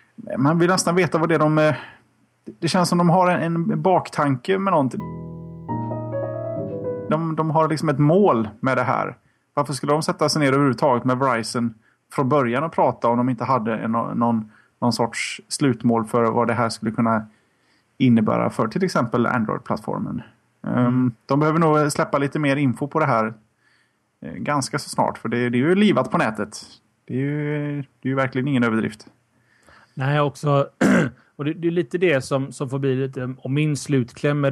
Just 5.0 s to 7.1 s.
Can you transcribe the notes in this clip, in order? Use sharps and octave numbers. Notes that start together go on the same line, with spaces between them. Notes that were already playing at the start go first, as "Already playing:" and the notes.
Already playing: E2 B2 G#3 B3 B5
A#2 G#3 D#4 A#5
D#5
C#5
D#5
E5
E5
G#1 G2 G3 C#5
B4
B4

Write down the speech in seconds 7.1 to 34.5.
De, de har liksom ett mål med det här. Varför skulle de sätta sig ner överhuvudtaget med Verizon från början och prata om de inte hade en, någon, någon sorts slutmål för vad det här skulle kunna innebära för till exempel Android-plattformen. Mm. De behöver nog släppa lite mer info på det här eh, ganska så snart. För det, det är ju livat på nätet. Det är ju, det är ju verkligen ingen överdrift. Nej, också... och det, det, är lite det som, som får bli lite och min slutkläm med